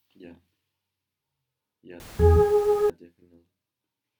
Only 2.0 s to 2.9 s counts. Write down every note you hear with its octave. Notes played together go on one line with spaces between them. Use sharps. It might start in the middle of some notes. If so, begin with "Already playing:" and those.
E2 G#4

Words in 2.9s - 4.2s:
definitely.